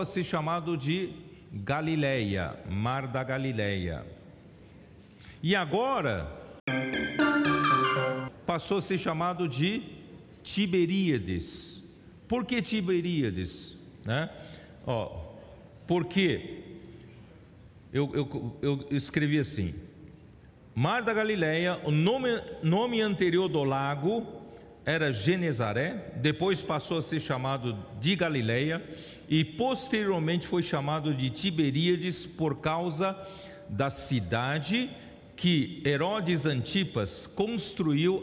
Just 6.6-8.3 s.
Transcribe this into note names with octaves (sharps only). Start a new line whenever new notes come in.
C3 G6 C7
D2 G6 C7
D4 F6 A6
D2 D6 G6
D6 G6
C3
C6 F6
C3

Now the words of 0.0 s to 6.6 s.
a ser chamado de Galileia, Mar da Galileia. E agora